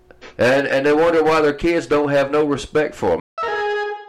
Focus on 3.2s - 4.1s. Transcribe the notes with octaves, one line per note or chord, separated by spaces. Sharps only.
E5
A#4
G#4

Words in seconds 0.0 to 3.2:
And and they wonder why their kids don't have no respect for them.